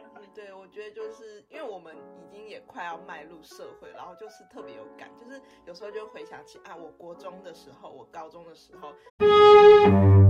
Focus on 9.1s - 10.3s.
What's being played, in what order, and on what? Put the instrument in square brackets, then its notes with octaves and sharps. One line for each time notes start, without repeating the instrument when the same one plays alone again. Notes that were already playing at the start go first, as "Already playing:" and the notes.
[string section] G#4
G2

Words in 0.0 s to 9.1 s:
对，我觉得就是因为我们已经也快要迈入社会，然后就是特别有感，就是有时候就回想起啊，我国中的时候，我高中的时候，